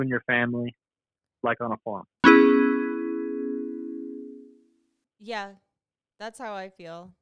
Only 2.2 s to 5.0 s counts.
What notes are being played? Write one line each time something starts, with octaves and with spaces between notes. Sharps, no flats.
B3 C#4 E4 G#4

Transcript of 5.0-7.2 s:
Yeah, that's how I feel.